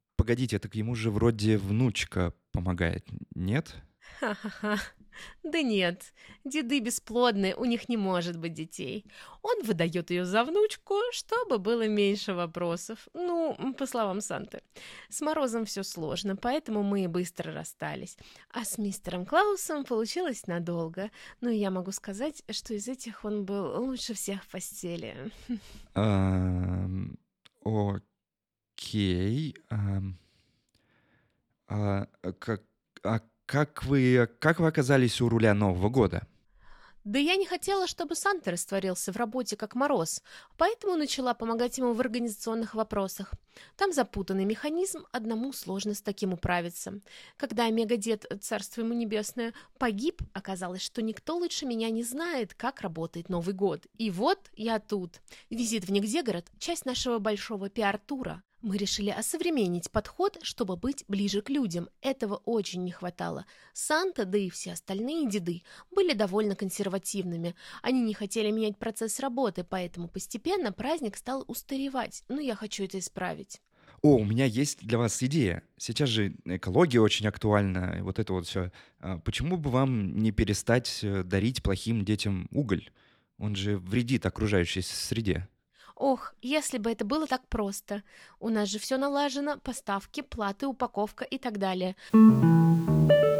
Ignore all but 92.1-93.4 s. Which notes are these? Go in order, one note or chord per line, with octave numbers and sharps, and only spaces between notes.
A3
C2
E3
D#2
D5
A4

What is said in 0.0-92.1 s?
погодите, так ему же вроде внучка помогает, нет? Ха-ха-ха. Да нет, деды бесплодные, у них не может быть детей. Он выдает ее за внучку, чтобы было меньше вопросов. Ну, по словам Санты. С Морозом все сложно, поэтому мы и быстро расстались. А с мистером Клаусом получилось надолго. Но я могу сказать, что из этих он был лучше всех в постели. Окей. А как а как вы, как вы оказались у руля Нового года? Да я не хотела, чтобы Санта растворился в работе как мороз, поэтому начала помогать ему в организационных вопросах. Там запутанный механизм, одному сложно с таким управиться. Когда Омега-дед, царство ему небесное, погиб, оказалось, что никто лучше меня не знает, как работает Новый год. И вот я тут. Визит в Нигдегород– часть нашего большого пиар-тура. Мы решили осовременить подход, чтобы быть ближе к людям. Этого очень не хватало. Санта, да и все остальные деды были довольно консервативными. Они не хотели менять процесс работы, поэтому постепенно праздник стал устаревать. Но я хочу это исправить. О, у меня есть для вас идея. Сейчас же экология очень актуальна, вот это вот все. А почему бы вам не перестать э, дарить плохим детям уголь? Он же вредит окружающей среде. Ох, если бы это было так просто. У нас же все налажено, поставки, платы, упаковка и так далее.